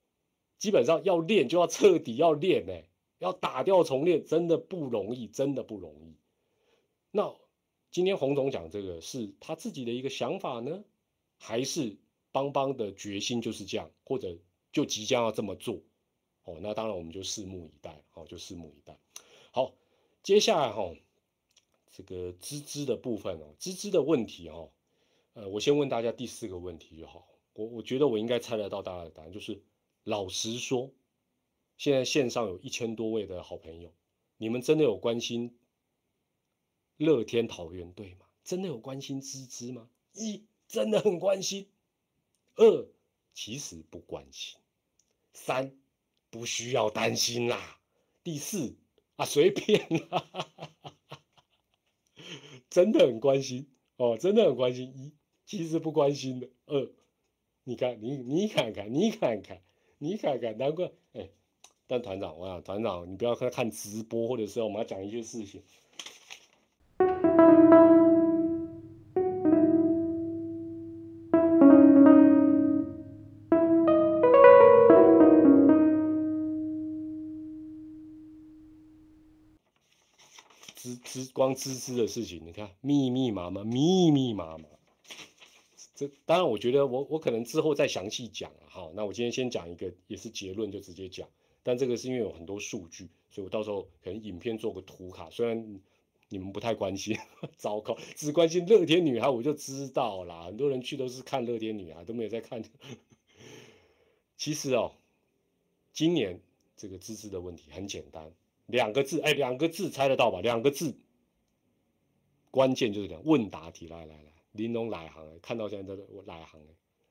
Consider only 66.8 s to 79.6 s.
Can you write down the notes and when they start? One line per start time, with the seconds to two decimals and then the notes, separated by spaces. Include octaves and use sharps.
67.00 F#4
67.24 E4
67.39 E4
67.48 D#4
67.72 E4
69.16 F#4
69.45 D#4
69.53 E4
71.34 E4
71.61 C#4
71.70 D#4
71.96 C#4
72.06 D#4
73.52 E4
73.88 D#5
74.23 B4
74.34 C#5
74.44 B4
74.61 A#4
74.90 E4
74.96 F#4
75.20 D#4
75.45 C#4
75.69 D#4